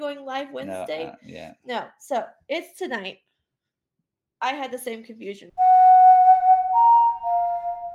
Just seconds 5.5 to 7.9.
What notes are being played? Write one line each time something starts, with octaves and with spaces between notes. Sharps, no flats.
F#5
A#5
F5